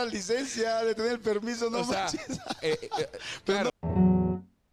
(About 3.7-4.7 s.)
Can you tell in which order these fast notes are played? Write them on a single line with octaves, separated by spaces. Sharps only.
E2 A2 D#3 F3 F#3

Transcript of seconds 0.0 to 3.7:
la licencia, de tener el permiso, no o sea, manches. eh, eh, Pero claro,